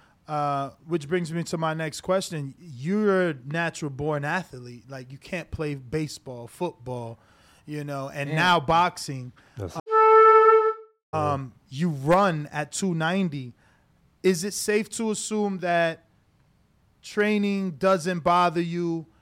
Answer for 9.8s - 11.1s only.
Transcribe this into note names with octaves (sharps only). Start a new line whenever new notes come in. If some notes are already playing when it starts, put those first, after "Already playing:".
A4